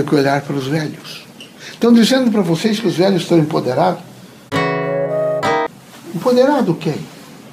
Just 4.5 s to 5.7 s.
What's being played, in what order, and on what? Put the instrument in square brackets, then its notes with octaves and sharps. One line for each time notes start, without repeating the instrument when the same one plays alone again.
[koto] C#3 E3 F#4
[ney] C#5
D#5
[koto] A#3 D#4 E4 [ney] G5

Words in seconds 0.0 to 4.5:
que olhar para os velhos. Estão dizendo para vocês que os velhos estão empoderados.